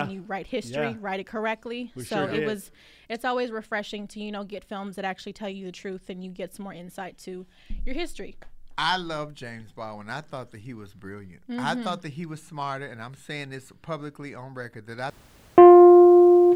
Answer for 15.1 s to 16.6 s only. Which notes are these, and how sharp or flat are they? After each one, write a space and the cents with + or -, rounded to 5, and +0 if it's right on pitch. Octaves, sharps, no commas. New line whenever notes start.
F4 +15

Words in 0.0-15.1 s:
when you write history Yeah. write it correctly We so sure it did. was it's always refreshing to you know get films that actually tell you the truth and you get some more insight to your history I love James Baldwin. I thought that he was brilliant. I thought that he was smarter, and I'm saying this publicly on record that I